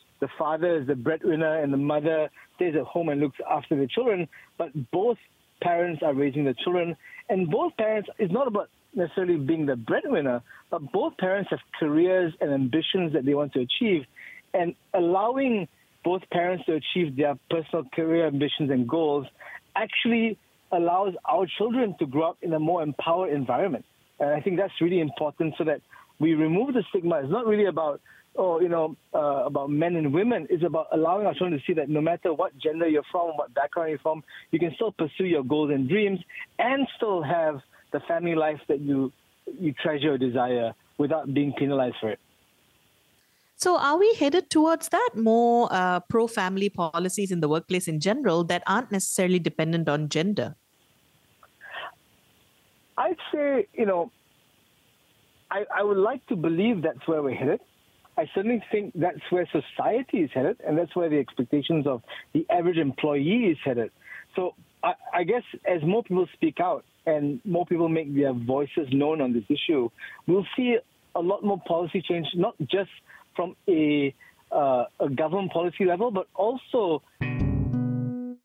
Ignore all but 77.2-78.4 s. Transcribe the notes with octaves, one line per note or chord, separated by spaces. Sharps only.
B2 D3
B1 G2 C#3
B3